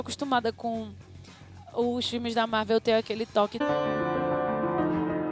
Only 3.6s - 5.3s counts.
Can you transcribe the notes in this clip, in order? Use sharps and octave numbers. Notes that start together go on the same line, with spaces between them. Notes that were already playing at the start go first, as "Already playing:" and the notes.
Already playing: C4 D4
D3
D2
F3
C4
D3
D2
F3
F1 D#4
F2
D#4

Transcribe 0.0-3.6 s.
acostumada com os filmes da Marvel ter aquele toque